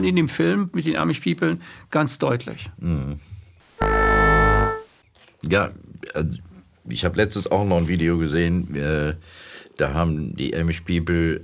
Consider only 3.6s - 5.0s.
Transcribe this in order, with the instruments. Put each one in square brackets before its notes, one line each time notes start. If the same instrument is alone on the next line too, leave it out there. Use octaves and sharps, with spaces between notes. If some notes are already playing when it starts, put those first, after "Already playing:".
[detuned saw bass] G#1 [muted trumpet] A4